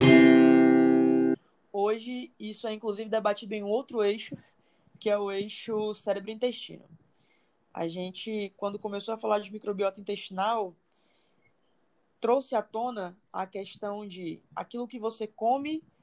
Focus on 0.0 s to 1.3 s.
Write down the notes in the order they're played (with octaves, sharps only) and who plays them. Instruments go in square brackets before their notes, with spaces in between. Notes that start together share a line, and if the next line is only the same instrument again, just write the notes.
[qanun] C3 E3 C6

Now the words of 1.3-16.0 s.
Hoje, isso é inclusive debatido em outro eixo, que é o eixo cérebro-intestino. A gente, quando começou a falar de microbiota intestinal, trouxe à tona a questão de aquilo que você come